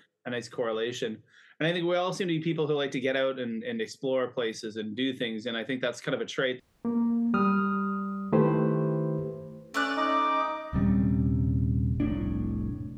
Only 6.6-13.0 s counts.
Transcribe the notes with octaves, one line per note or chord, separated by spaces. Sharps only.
A#3
G3 D#6 F6
D#3 A3 E4 G4 B4 C5
A3 C#4 D5 F#6
D#4 D#5 D6
D#1 C3 G3 C#4
F1 C2 A2 D4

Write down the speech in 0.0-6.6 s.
a nice correlation. And I think we all seem to be people who like to get out and, and explore places and do things. And I think that's kind of a trait